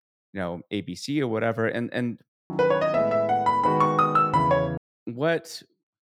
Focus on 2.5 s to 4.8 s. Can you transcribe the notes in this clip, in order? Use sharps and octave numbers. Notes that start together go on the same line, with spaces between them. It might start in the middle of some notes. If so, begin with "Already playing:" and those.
Already playing: D#3 F#3 C#4 E4
B4
C#5
D#5
A2 G#3 B3 E5
E5
F#5
B5
D#3 G#3 B3 F#4 B5
C#6
D#6
E6
E2 C#3 E3 B3 E4 B5
C#5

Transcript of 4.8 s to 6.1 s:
what